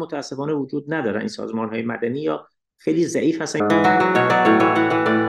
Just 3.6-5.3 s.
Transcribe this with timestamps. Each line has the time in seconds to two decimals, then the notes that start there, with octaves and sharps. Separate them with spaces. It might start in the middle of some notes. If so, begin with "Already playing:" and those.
Already playing: G#2 D4
3.70 E3
3.84 F#3 F#4
4.00 F#3
4.15 B2 C#5
4.30 F#3 D5
4.45 A2 C#5
4.60 E3 C#5
4.75 E3 F#5
4.90 E3 F#5
5.06 A2 D5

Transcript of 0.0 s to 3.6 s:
متاسفانه وجود ندارن این سازمان های مدنی یا خیلی ضعیف هستن